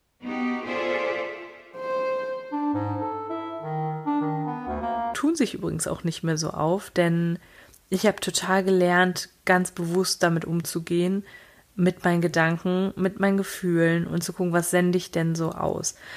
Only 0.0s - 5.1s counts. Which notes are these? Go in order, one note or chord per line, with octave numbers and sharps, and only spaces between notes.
B3 D#4 F#4 G4
F4 G#4 A4 C5 D5 E5
C5
D4
G#2
A4
E4
D#3
D4
D#3
B3
D2
A#3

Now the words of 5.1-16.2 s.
tun sich übrigens auch nicht mehr so auf, denn ich habe total gelernt, ganz bewusst damit umzugehen, mit meinen Gedanken, mit meinen Gefühlen und zu gucken, was sende ich denn so aus.